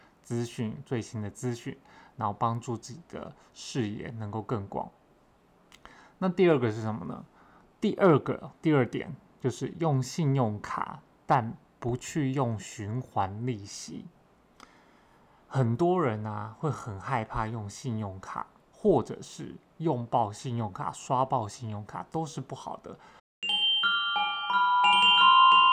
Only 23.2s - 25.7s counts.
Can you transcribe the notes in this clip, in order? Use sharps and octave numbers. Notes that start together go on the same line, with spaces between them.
F7
G#5 G7
D6 F6
G#5
B5 F6
G#5 F7
G7
F7
C6 F6
C6 F7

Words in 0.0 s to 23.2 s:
资讯、最新的资讯，然后帮助自己的视野能够更广。那第二个是什么呢？第二个第二点就是用信用卡，但不去用循环利息。很多人啊会很害怕用信用卡。或者是用爆信用卡、刷爆信用卡都是不好的，